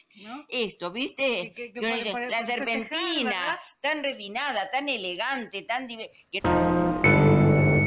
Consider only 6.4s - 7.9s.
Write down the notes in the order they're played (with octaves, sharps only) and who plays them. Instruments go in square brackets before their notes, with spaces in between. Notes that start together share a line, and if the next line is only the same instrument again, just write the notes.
[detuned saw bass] E1 [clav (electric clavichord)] F3 D#4
[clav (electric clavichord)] G1 A4 B4 [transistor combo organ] G#2 D3 [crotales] C#7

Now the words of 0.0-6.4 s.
¿no? Esto, ¿viste? Que- que- que uno por- dice, por- la serpentina, tan refinada, tan elegante, tan que